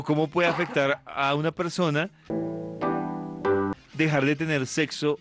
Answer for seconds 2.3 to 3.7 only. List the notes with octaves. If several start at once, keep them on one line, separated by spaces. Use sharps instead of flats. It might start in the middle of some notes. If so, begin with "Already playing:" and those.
Already playing: A2 E3 G3
E3 G3 B3 D4 G4
G2 G3 D4 G4 B4